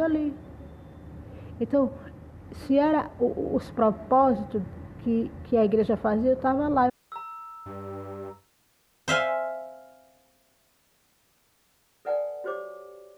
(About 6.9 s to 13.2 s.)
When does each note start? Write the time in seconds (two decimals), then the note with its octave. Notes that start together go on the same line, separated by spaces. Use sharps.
7.12 A#5 E6
7.66 G2
9.08 C5 E5 F5 G#5
12.05 A4 B4 D5 F#5 G#5 A5
12.44 F#4 G4 C5 C#5 D6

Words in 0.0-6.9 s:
ali. Então, se era os propósitos que, que a igreja fazia, eu estava lá,